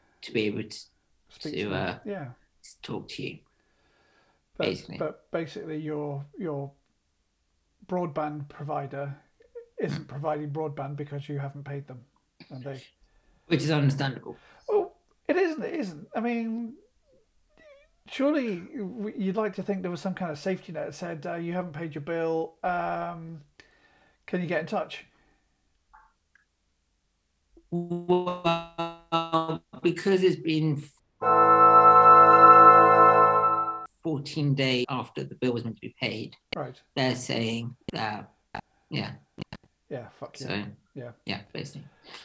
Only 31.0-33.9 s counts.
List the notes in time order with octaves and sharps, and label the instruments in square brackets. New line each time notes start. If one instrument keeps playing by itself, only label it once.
[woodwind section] A2 E3 F#5 A5 C6 E6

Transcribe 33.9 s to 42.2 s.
14 days after the bill was meant to be paid, Right. they're saying that, yeah, Yeah. Fuck yeah. so, Yeah. yeah, basically.